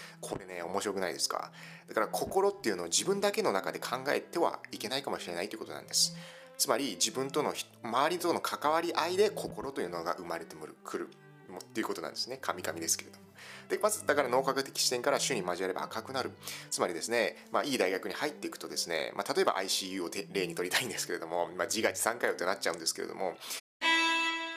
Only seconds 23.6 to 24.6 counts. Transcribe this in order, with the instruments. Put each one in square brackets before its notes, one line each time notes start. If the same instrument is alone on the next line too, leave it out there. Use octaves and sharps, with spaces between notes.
[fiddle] E4 E5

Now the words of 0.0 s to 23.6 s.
これね面白くないですか？だから心っていうのを自分だけの中で考えてはいけないかもしれないということなんです。つまり自分との周りとの関わり合いで心というのが生まれてくる。っていうことなんですね。神々ですけれども。でまずだから脳科学的視点から種に交われば赤くなる。つまりですね、まあ、いい大学に入っていくとですね、まあ、例えば ICU を例に取りたいんですけれども、まあ、自画自賛かよってなっちゃうんですけれども